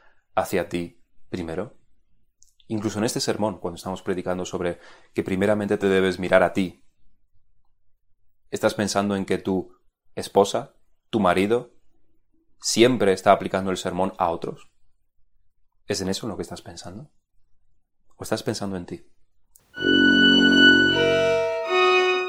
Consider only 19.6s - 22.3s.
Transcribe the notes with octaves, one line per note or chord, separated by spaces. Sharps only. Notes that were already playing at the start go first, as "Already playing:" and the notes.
F#1 F#6
A#4 E5
F#4 D#6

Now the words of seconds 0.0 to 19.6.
hacia ti primero? Incluso en este sermón, cuando estamos predicando sobre que primeramente te debes mirar a ti, ¿estás pensando en que tu esposa, tu marido, siempre está aplicando el sermón a otros? ¿Es en eso en lo que estás pensando? ¿O estás pensando en ti?